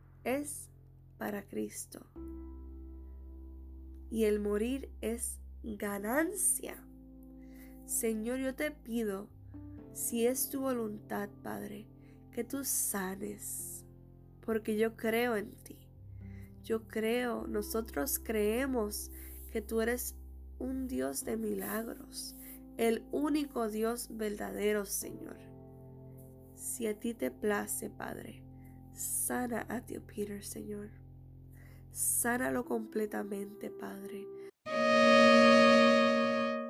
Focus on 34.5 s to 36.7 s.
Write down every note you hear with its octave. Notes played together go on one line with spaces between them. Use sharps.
A#3 C#5 D#5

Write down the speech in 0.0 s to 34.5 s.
es para Cristo y el morir es ganancia. Señor, yo te pido, si es tu voluntad, Padre, que tú sanes, porque yo creo en ti. Yo creo, nosotros creemos que tú eres un Dios de milagros, el único Dios verdadero, Señor. Si a ti te place, Padre, sana a tío Peter, Señor. Sánalo completamente, Padre.